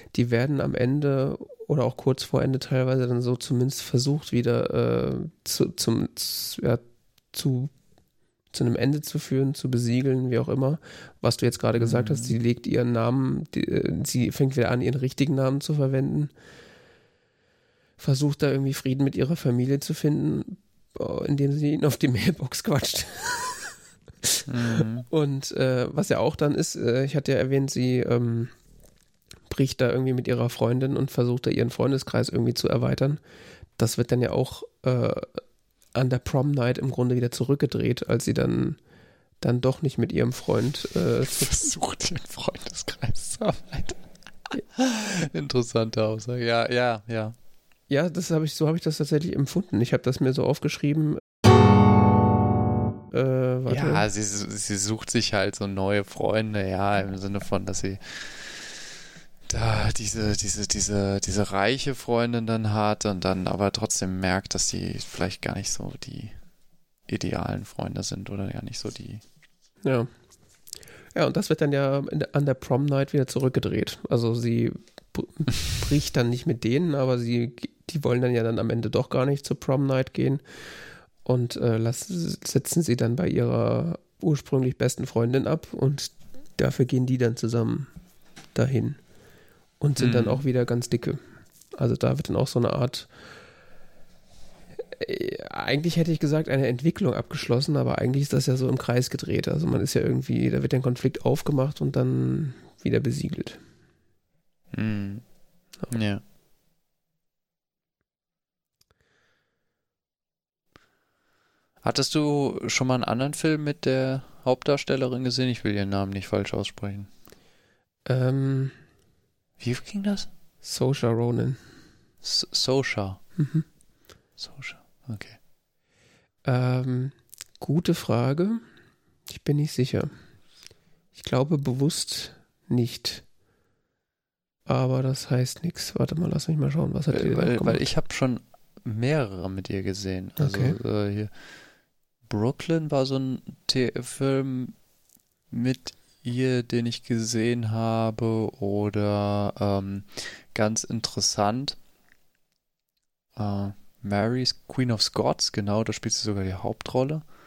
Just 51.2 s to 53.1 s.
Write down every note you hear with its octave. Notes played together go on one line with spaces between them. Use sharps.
D2 G2 A#2 G#3 F#4 A4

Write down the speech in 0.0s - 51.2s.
die werden am Ende oder auch kurz vor Ende teilweise dann so zumindest versucht wieder äh, zu, zum, ja, zu, zu einem Ende zu führen, zu besiegeln, wie auch immer. Was du jetzt gerade gesagt Mhm. hast, sie legt ihren Namen, die, äh, sie fängt wieder an, ihren richtigen Namen zu verwenden, versucht da irgendwie Frieden mit ihrer Familie zu finden, äh, indem sie ihn auf die Mailbox quatscht. Mhm. Und äh, was ja auch dann ist, äh, ich hatte ja erwähnt, sie ähm, bricht da irgendwie mit ihrer Freundin und versucht da ihren Freundeskreis irgendwie zu erweitern. Das wird dann ja auch äh, an der Prom Night im Grunde wieder zurückgedreht, als sie dann dann doch nicht mit ihrem Freund äh, Versucht, ihren Freundeskreis zu erweitern. Interessante Aussage. Ja, ja, ja. ja, das habe ich so habe ich das tatsächlich empfunden. Ich habe das mir so aufgeschrieben.